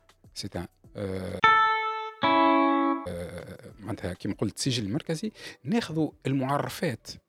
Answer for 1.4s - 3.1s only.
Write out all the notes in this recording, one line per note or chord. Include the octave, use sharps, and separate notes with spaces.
A4
C#4 E4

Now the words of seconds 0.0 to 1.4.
c'est un